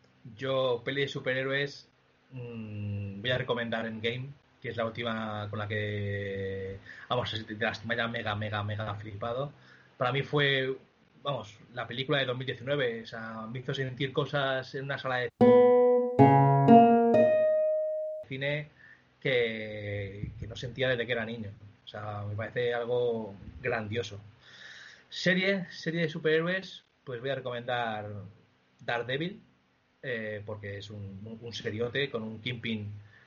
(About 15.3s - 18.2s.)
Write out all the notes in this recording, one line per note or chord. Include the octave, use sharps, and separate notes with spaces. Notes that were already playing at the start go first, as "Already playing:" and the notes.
B3
C#3
A#3
D#5